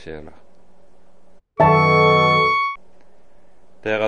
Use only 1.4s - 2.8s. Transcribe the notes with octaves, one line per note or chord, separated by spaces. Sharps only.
F#2 B2 D#3 A4 E5 A5 C#6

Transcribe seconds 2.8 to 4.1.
Dere